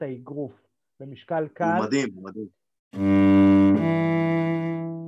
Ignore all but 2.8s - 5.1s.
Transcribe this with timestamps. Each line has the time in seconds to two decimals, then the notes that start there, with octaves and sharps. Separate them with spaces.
2.97 G2
3.79 E3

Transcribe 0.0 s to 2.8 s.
האגרוף במשקל קל. הוא מדהים, הוא מדהים.